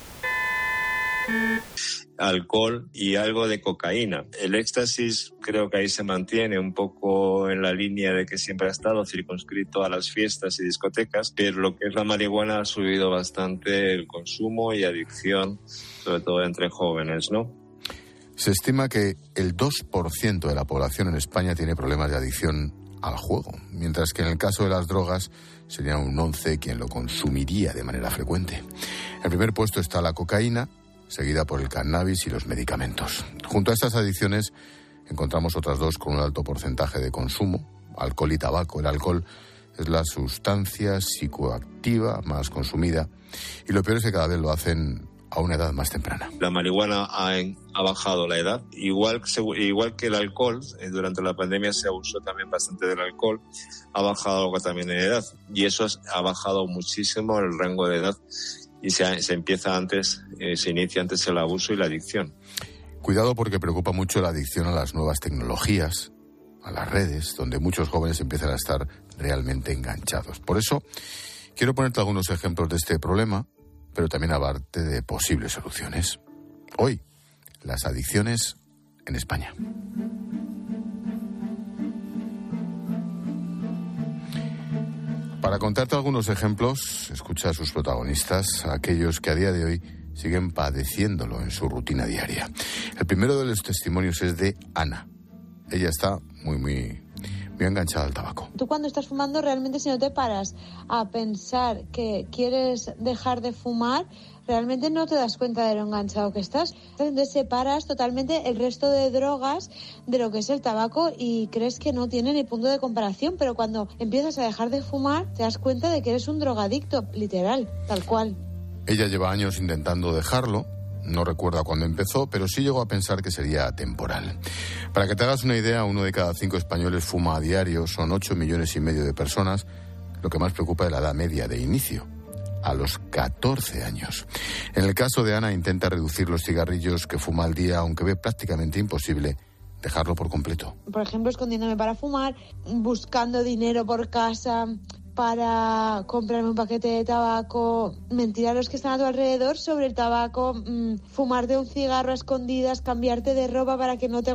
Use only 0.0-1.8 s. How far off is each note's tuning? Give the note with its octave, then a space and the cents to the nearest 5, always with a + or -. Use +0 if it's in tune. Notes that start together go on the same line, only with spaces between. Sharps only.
B4 +45 A5 +0
A3 +40 A4 -10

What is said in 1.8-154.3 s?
alcohol y algo de cocaína. El éxtasis creo que ahí se mantiene un poco en la línea de que siempre ha estado circunscrito a las fiestas y discotecas, pero lo que es la marihuana ha subido bastante el consumo y adicción, sobre todo entre jóvenes, ¿no? Se estima que el 2% de la población en España tiene problemas de adicción al juego, mientras que en el caso de las drogas sería un 11 quien lo consumiría de manera frecuente. En primer puesto está la cocaína, seguida por el cannabis y los medicamentos. Junto a estas adicciones encontramos otras dos con un alto porcentaje de consumo, alcohol y tabaco. El alcohol es la sustancia psicoactiva más consumida y lo peor es que cada vez lo hacen a una edad más temprana. La marihuana ha, ha bajado la edad, igual, igual que el alcohol, eh, durante la pandemia se abusó también bastante del alcohol, ha bajado también en edad y eso ha bajado muchísimo el rango de edad y se, se empieza antes, eh, se inicia antes el abuso y la adicción. Cuidado porque preocupa mucho la adicción a las nuevas tecnologías, a las redes, donde muchos jóvenes empiezan a estar realmente enganchados. Por eso, quiero ponerte algunos ejemplos de este problema pero también hablarte de posibles soluciones. Hoy, las adicciones en España. Para contarte algunos ejemplos, escucha a sus protagonistas, aquellos que a día de hoy siguen padeciéndolo en su rutina diaria. El primero de los testimonios es de Ana. Ella está muy, muy me ha enganchado al tabaco. Tú cuando estás fumando realmente si no te paras a pensar que quieres dejar de fumar, realmente no te das cuenta de lo enganchado que estás. Entonces separas totalmente el resto de drogas de lo que es el tabaco y crees que no tiene ni punto de comparación, pero cuando empiezas a dejar de fumar te das cuenta de que eres un drogadicto, literal, tal cual. Ella lleva años intentando dejarlo, no recuerda cuándo empezó, pero sí llegó a pensar que sería temporal. Para que te hagas una idea, uno de cada cinco españoles fuma a diario, son ocho millones y medio de personas. Lo que más preocupa es la edad media de inicio, a los 14 años. En el caso de Ana, intenta reducir los cigarrillos que fuma al día, aunque ve prácticamente imposible dejarlo por completo. Por ejemplo, escondiéndome para fumar, buscando dinero por casa, para comprarme un paquete de tabaco, mentir a los que están a tu alrededor sobre el tabaco, mm, fumarte un cigarro a escondidas, cambiarte de ropa para que no te